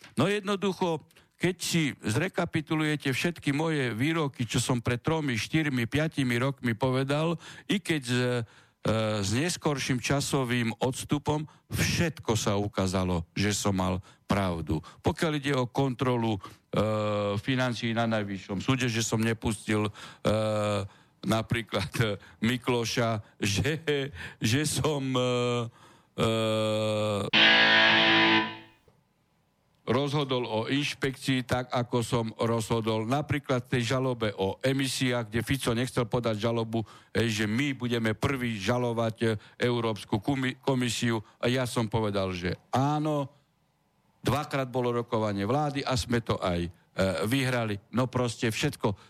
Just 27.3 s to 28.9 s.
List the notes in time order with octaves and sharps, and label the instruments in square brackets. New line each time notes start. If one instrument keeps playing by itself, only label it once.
[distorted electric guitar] A2 E3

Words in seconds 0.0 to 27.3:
No jednoducho, keď si zrekapitulujete všetky moje výroky, čo som pred tromi, štyrmi, piatimi rokmi povedal, i keď uh, s neskorším časovým odstupom všetko sa ukázalo, že som mal pravdu. Pokiaľ ide o kontrolu e, financií na najvyššom súde, že som nepustil e, napríklad e, Mikloša, že, že som e, e,